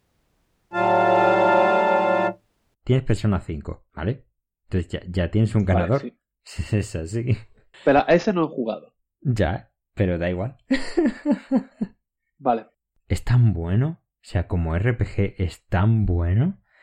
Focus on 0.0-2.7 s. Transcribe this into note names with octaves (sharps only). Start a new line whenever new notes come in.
A2 F#3 G3 F4 F5 A5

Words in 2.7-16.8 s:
Tienes Persona 5, ¿vale? Entonces ya, ya tienes un Vale, ganador. sí. Es así. Pero a ese no he jugado. Ya, pero da igual. Vale, es tan bueno, o sea, como RPG es tan bueno,